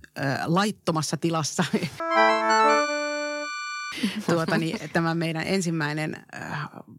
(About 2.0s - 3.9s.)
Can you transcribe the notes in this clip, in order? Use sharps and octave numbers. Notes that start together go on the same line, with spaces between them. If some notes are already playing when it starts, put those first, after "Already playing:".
Already playing: E4
C6
A3 G5 B5
C6 E6
A4
F#6
E6
D4 D6 F#6
D4